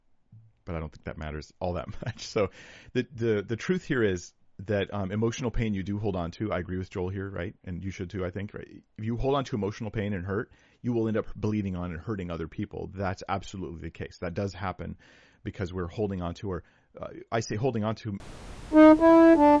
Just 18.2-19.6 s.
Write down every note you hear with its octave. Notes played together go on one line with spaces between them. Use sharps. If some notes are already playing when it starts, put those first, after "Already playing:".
D#4
E4
D4